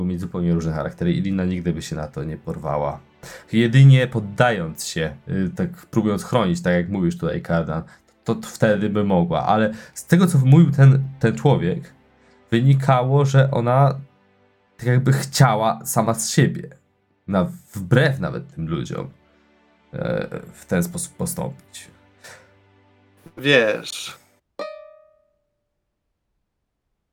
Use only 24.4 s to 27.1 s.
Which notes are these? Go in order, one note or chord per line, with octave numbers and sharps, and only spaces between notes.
D5 D#5